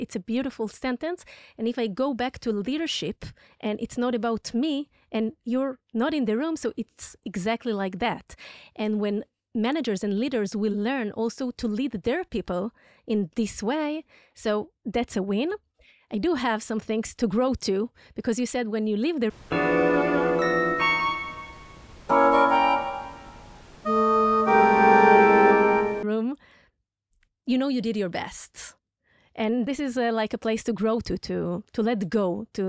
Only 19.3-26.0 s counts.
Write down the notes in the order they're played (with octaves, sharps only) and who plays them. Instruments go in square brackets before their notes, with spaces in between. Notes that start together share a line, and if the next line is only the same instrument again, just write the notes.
[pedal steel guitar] E3 F3 F#4 [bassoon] B3 [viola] D4 [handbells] G#4 B4
[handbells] E6 A#6
[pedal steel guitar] D#4 A#5 [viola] C#6
[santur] A#3 C#4 E4 [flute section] C#5
[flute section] A#4 D5 C#6
G5 A#5
[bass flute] A3 [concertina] D#5
[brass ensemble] C2 G#3 A4 [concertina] G4 [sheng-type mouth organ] A#4 G5